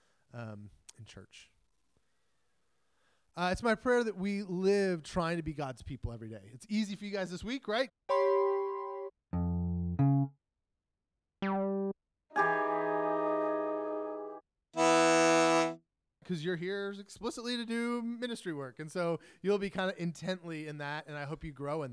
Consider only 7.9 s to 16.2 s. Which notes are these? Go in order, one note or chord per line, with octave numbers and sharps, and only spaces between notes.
G4 C#5 B5 C6
F2
C#3
G3
E3 D#4 G4 G#4 G#5
E3 B3 E4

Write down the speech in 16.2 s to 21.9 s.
Because you're here explicitly to do ministry work. And so you'll be kind of intently in that, and I hope you grow in